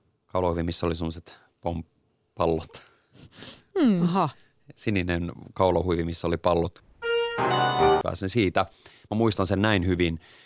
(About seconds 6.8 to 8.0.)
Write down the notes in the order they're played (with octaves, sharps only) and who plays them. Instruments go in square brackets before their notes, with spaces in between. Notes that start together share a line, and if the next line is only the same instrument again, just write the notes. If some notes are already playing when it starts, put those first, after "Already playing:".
[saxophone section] A#4
[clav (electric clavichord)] C3 G#3 [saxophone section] D#3 F#3
[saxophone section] B3 D4 F#5
[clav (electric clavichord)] D#2 D#3 D5 [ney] G4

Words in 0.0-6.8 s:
Kaulohuivi, missä oli sellaiset pallot. Hmm. Aha. Sininen kaulohuivi, missä oli pallot.